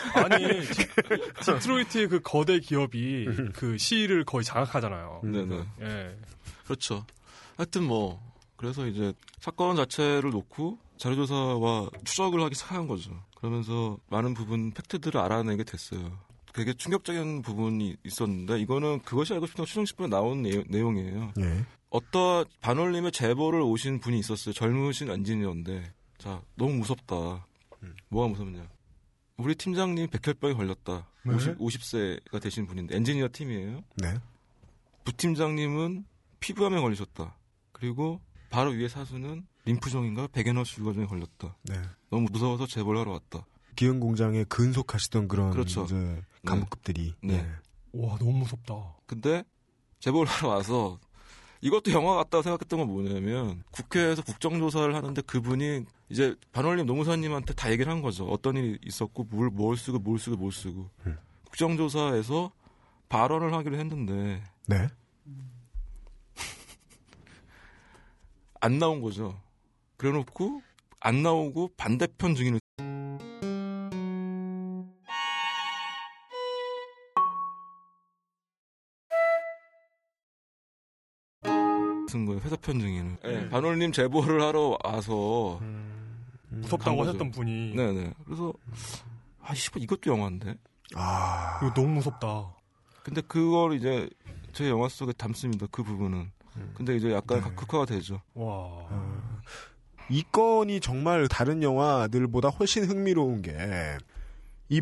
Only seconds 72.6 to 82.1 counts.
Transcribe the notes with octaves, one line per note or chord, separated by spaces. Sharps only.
C#3
A#3
G3
F#3
G#5 A#5 C#6 F#6
B4
C#6
E5
G#3 D#4 G#4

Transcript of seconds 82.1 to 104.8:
쓴 거예요. 회사 편 증인을. 네, 반올림 제보를 하러 와서 무섭다고 간 거죠. 하셨던 분이. 네네. 그래서 아 씨발 이것도 영화인데. 아. 이거 너무 무섭다. 근데 그걸 이제 제 영화 속에 담습니다. 그 부분은. 근데 이제 약간 네. 극화가 되죠. 와. 이 건이 정말 다른 영화들보다 훨씬 흥미로운 게, 이